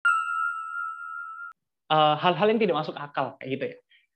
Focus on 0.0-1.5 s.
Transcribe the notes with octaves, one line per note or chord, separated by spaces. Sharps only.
E6 F6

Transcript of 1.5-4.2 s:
eh, hal-hal uh, yang tidak masuk akal kayak gitu ya